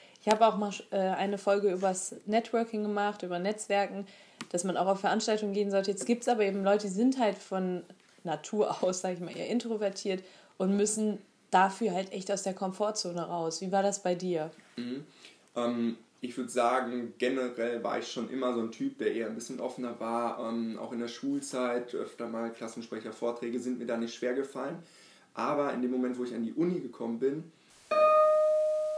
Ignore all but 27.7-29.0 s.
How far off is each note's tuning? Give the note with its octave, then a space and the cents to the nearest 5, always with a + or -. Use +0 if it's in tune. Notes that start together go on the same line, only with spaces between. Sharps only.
D#5 -15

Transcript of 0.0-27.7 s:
ich habe auch mal äh, eine Folge übers Networking gemacht, über Netzwerken, dass man auch auf Veranstaltungen gehen sollte. Jetzt gibt es aber eben Leute, die sind halt von Natur aus, sage ich mal, eher introvertiert und müssen dafür halt echt aus der Komfortzone raus. Wie war das bei dir? Mhm. Ähm, ich würde sagen, generell war ich schon immer so ein Typ, der eher ein bisschen offener war. Ähm, auch in der Schulzeit, öfter mal Klassensprecher, Vorträge sind mir da nicht schwer gefallen. Aber in dem Moment, wo ich an die Uni gekommen bin,